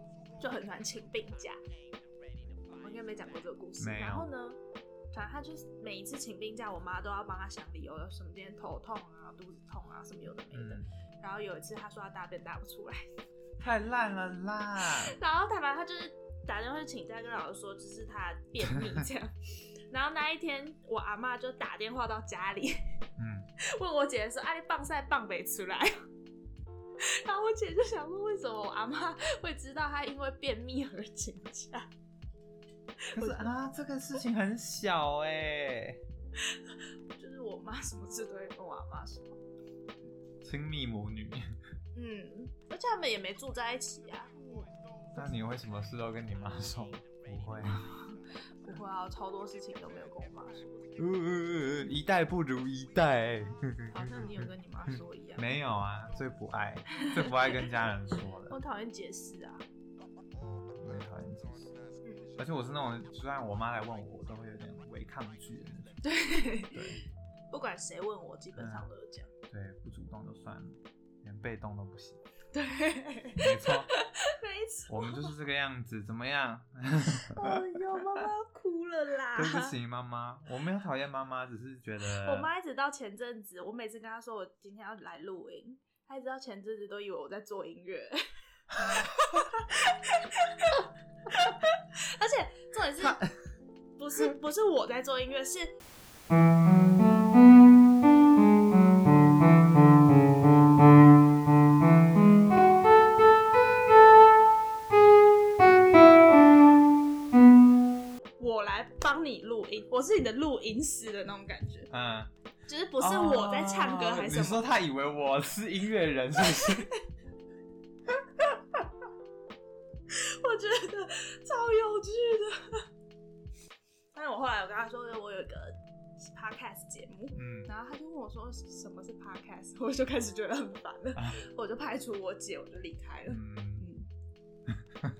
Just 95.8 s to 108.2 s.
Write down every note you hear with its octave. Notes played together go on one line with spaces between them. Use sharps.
E3
F#3
A3
B3
D4
G#3
F#3
D3
E3
D3
C#3
D3
D3
D3
E3
G#3
F#4
A4
A4
B4
A4
G#4
F#4
E4
D4
B3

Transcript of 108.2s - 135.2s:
我来帮你录音，我是你的录音师的那种感觉，嗯，就是不是我在唱歌还是哦你什么。说他以为我是音乐人，是不是？我觉得超有趣的。但是我后来我跟他说，我有一个 podcast 节目，嗯，然后他就问我说什么是 podcast，我就开始觉得很烦了，啊我就排除我姐，我就离开了。